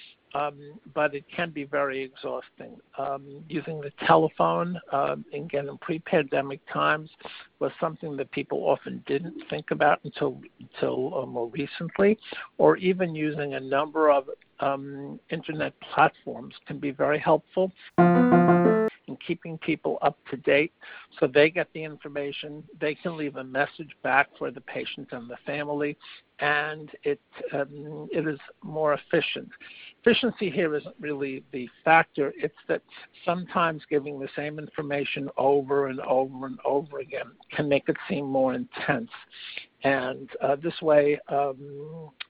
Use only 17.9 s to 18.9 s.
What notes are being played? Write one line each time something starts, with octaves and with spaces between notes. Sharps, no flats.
F3
B3
F3
F3
A3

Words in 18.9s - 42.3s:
in keeping people up to date so they get the information. They can leave a message back for the patient and the family, and it, um, it is more efficient. Efficiency here isn't really the factor, it's that sometimes giving the same information over and over and over again can make it seem more intense. And uh, this way, um,